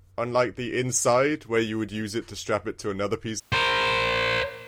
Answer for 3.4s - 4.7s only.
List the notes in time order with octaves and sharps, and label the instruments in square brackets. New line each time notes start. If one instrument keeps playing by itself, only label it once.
[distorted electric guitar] A#4 C5